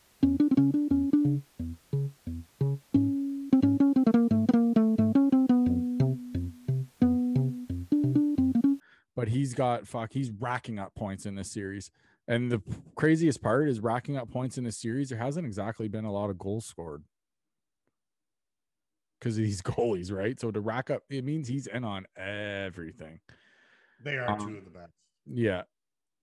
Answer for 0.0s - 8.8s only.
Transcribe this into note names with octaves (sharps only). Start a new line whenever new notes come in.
E2 C#4
D4
C4
C#3 C#4
D4
E2 C#4
D4
C#3
E2
C#3
E2
C#3
G#2 C#4
C4
G#2 C#4
C#4
C4
A3
A#3
G#2 A3
B3
A#3
A3
G#2 A3
C#4
C4
B3
F2
C3
F2
C3
F2 B3
C3
F2
D4
C3
D4
F2 C4
A#3
C#4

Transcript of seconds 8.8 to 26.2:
but he's got fuck. He's racking up points in this series. And the craziest part is racking up points in this series. There hasn't exactly been a lot of goals scored because of these goalies, right? So to rack up, it means he's in on everything. They are Um, two of the best. Yeah.